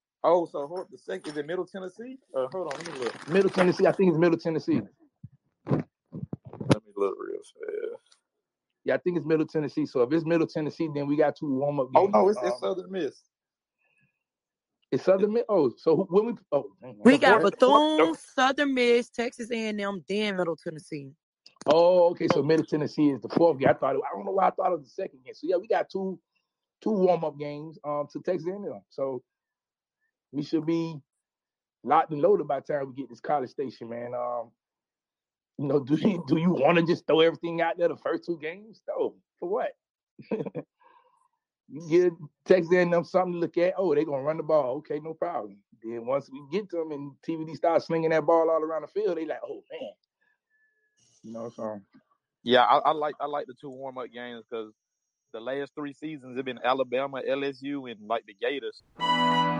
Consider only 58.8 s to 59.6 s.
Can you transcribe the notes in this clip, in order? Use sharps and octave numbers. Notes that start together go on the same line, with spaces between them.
E3 B3 D4 B5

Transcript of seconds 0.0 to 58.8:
Oh, so hold, the second is it Middle Tennessee? Uh, hold on, let me look. Middle Tennessee. I think it's Middle Tennessee. Let me look real fast. Yeah, I think it's Middle Tennessee. So if it's Middle Tennessee, then we got two warm up Oh no, it's, Um, it's Southern Miss. it's Southern Miss. Oh, so who- when we oh dang, We got fourth- Bethune, Southern Miss, Texas A&M, then Middle Tennessee. Oh, okay. So Middle Tennessee is the fourth game. I thought it, I don't know why I thought it was the second game. So yeah, we got two two warm up games um to Texas A&M. So we should be locked and loaded by the time we get this college station, man. Um, you know, do you do you want to just throw everything out there the first two games? No, for what? you give Texas A&M something to look at. Oh, they're gonna run the ball. Okay, no problem. Then once we get to them and TVD starts slinging that ball all around the field, they like, oh man, you know. So Yeah, I, I like I like the two warm up games because the last three seasons have been Alabama, LSU, and like the Gators.